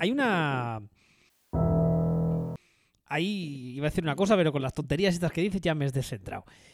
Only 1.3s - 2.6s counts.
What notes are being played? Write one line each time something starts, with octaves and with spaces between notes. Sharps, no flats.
E1 E5